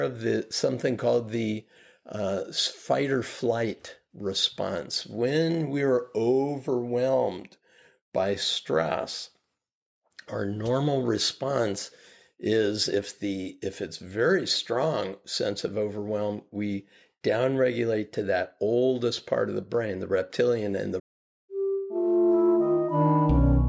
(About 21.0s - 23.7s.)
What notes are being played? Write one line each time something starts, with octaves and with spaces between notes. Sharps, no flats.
G4
A3 F4
E4
D#3 D#5
D#3 D4 B5
B1 C#4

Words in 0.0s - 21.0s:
of the something called the uh, fight or flight response. When we're overwhelmed by stress, our normal response is if the if it's very strong sense of overwhelm, we downregulate to that oldest part of the brain, the reptilian, and the